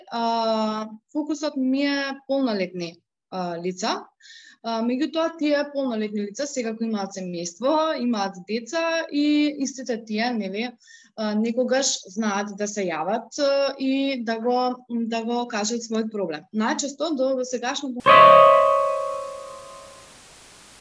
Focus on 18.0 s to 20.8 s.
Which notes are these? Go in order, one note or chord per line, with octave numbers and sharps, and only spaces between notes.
C5 C#5 D#5 E5